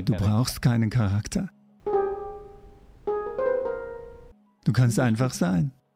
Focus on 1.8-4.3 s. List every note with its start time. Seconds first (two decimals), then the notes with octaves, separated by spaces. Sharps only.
1.87 G#4
1.93 G4
3.07 G#4
3.26 A#4
3.38 C5
3.46 B4
3.65 A#4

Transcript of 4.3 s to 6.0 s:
Du kannst einfach sein,